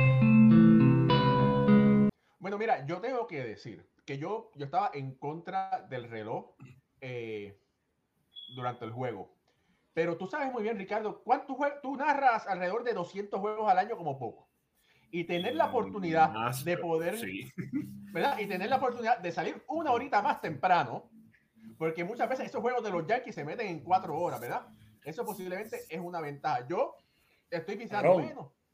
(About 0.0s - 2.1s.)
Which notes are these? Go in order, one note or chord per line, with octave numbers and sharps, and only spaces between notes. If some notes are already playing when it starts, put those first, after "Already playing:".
Already playing: C3 C5
A3
E3
C3
C#2 B4
C#2
G#3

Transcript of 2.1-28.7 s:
Bueno, mira, yo tengo que decir que yo, yo estaba en contra del reloj eh, durante el juego. Pero tú sabes muy bien, Ricardo, ¿cuántos tú narras alrededor de 200 juegos al año como poco. Y tener la mm, oportunidad de poder, ¿verdad? Y tener la oportunidad de salir una horita más temprano, porque muchas veces esos juegos de los Yankees se meten en cuatro horas, ¿verdad? Eso posiblemente es una ventaja. Yo estoy pensando, bueno,